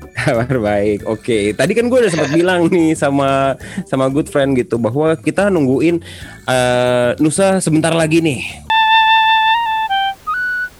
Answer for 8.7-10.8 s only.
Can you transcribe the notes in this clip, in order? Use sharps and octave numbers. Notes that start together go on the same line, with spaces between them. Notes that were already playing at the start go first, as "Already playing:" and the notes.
Already playing: A5
A#5
A5
G5
D#6
F#6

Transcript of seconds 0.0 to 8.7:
Kabar baik. Oke, okay. tadi kan gue udah sempat bilang nih sama sama good friend gitu bahwa kita nungguin uh, Nusa sebentar lagi nih.